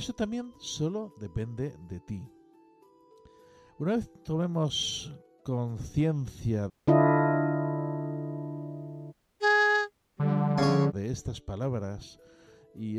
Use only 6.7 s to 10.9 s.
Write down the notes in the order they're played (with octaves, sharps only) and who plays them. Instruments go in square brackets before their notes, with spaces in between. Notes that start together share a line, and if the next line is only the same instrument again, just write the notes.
[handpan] D3 D4 E4 F4 D#5
[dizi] G#4
[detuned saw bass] D3 [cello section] F3 G3
[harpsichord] C#3 C#5 [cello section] F3